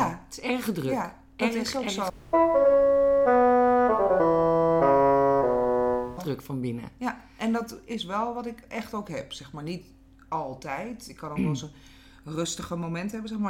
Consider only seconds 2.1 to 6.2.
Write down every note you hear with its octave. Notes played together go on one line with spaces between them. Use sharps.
E4
C#4
C#4
B3
A3
G3
F#3
E3
C#3
B2